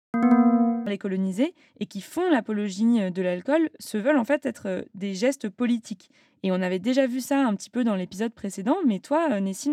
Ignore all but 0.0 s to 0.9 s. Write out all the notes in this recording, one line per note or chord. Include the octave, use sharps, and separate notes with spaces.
A#3
B3
A#3